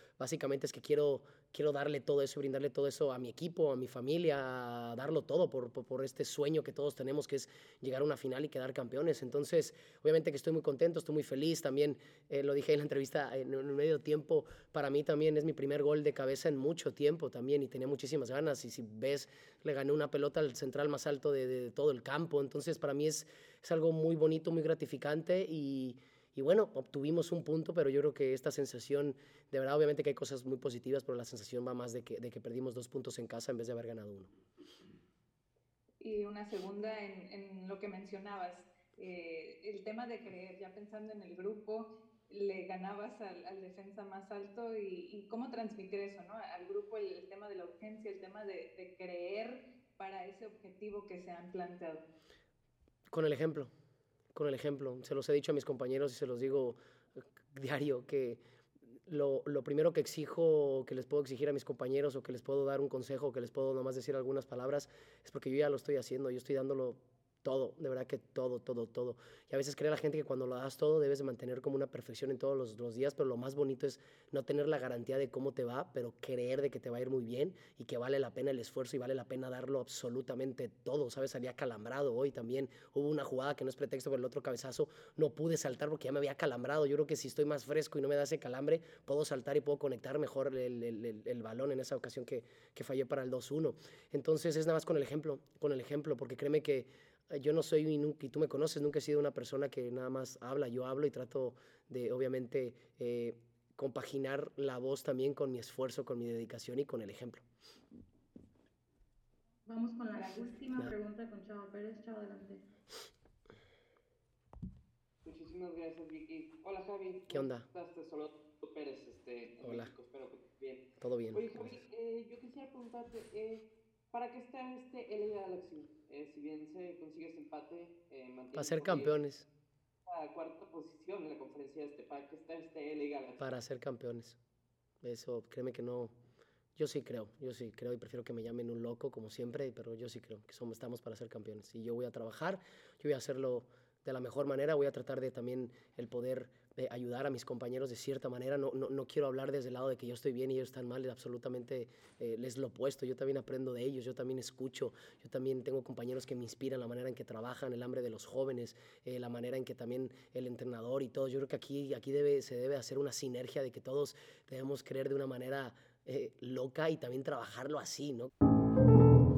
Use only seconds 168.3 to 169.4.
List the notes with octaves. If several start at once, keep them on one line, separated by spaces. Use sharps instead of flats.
A1
A2
E1 C5
A4
E2
A4
F#1